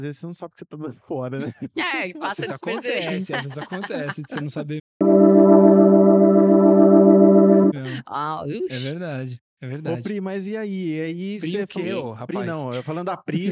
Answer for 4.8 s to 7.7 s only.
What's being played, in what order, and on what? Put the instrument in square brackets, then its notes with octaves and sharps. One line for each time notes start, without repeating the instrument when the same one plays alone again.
[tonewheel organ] G3 D4 E4